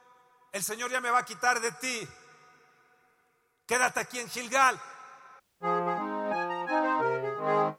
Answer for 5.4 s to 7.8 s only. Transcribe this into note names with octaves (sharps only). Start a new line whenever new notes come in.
F3 G#4
G#4
G#3 C4 D#4
F3 G#5
A#5
C4 D#4 G#5
C5
C3 A#4
G#4
D#3 G#3 C4
G#4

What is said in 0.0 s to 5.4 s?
el Señor ya me va a quitar de ti quédate aquí en Gilgal.